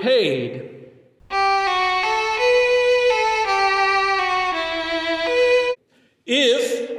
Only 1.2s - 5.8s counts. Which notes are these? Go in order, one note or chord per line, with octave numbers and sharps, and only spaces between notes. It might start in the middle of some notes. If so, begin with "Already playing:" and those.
G4
F#4
A4
B4
A4
G4
F#4
E4
B4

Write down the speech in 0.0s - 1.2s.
paid.